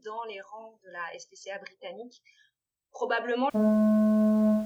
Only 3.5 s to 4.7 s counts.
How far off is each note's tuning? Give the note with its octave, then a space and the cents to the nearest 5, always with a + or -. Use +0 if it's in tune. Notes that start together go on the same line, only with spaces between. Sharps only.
A3 -45